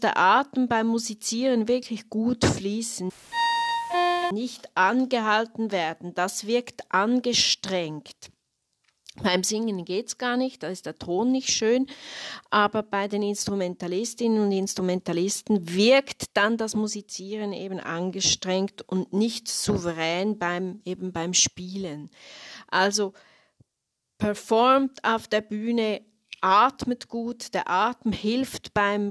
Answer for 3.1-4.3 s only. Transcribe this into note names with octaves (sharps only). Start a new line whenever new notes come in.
A#5
F4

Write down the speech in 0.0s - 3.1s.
der Atem beim Musizieren wirklich gut fließen,